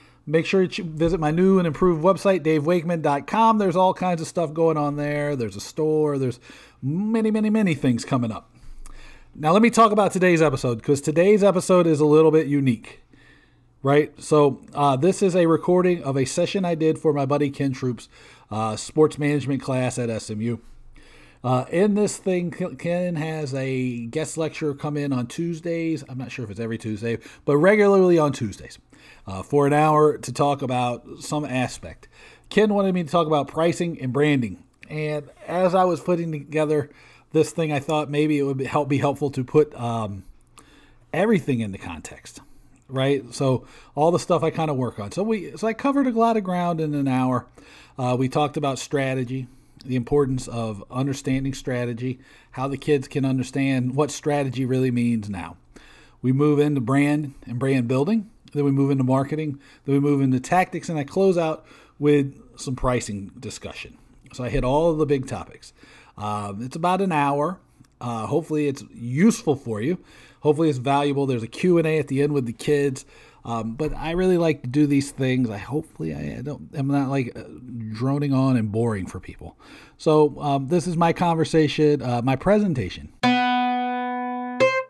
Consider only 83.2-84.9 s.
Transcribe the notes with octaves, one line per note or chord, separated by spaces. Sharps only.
B3
C5